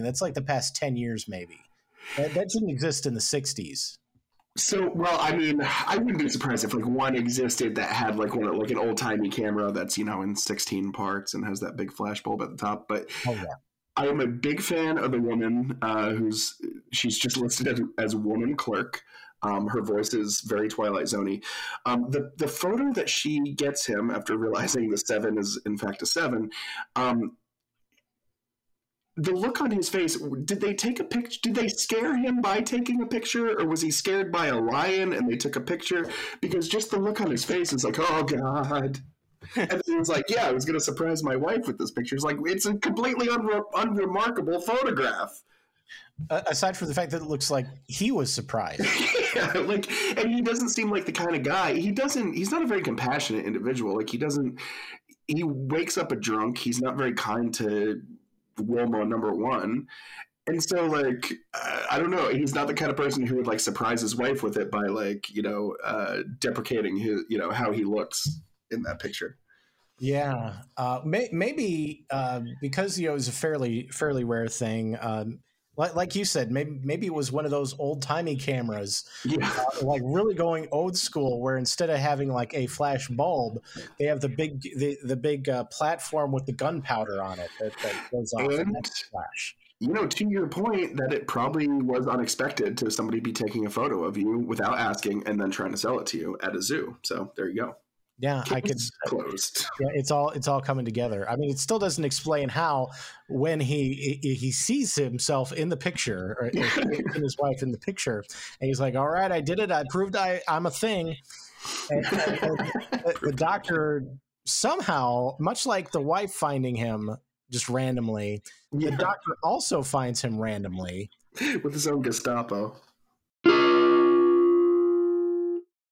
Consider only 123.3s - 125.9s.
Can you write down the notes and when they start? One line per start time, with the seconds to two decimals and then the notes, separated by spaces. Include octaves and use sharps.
123.46 F4 G#4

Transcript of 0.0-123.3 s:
That's like the past 10 years, maybe. That, that didn't exist in the 60s. So, well, I mean, I wouldn't be surprised if like one existed that had like one like an old timey camera that's you know in sixteen parts and has that big flash bulb at the top. But oh, yeah. I am a big fan of the woman uh, who's she's just listed as, as woman clerk. Um, her voice is very Twilight Zoney. Um, the the photo that she gets him after realizing the seven is in fact a seven. Um, the look on his face did they take a picture did they scare him by taking a picture? Or was he scared by a lion and they took a picture? Because just the look on his face is like oh god. And he was like yeah i was going to surprise my wife with this picture. It's like it's a completely unre- unremarkable photograph. Uh, aside from the fact that it looks like he was surprised. Yeah, like and he doesn't seem like the kind of guy he doesn't he's not a very compassionate individual. Like he doesn't he wakes up a drunk he's not very kind to Wilma number one. And so, like, I don't know. He's not the kind of person who would like surprise his wife with it by like, you know, uh, deprecating his, you know, how he looks in that picture. Yeah, uh, may, maybe uh, because you know it was a fairly fairly rare thing. Um, like, like you said, maybe maybe it was one of those old timey cameras, Yeah. uh, like really going old school, where instead of having like a flash bulb, they have the big the the big uh, platform with the gunpowder on it that, that goes off and And- flash. You know, to your point, that it probably was unexpected to somebody be taking a photo of you without asking and then trying to sell it to you at a zoo. So there you go. Yeah, I could. Closed. Yeah, it's all it's all coming together. I mean, it still doesn't explain how when he he sees himself in the picture or his wife in the picture, and he's like, "All right, I did it. I proved I I'm a thing." And, and- the, the doctor somehow, much like the wife finding him just randomly, the doctor also finds him randomly, With his own Gestapo.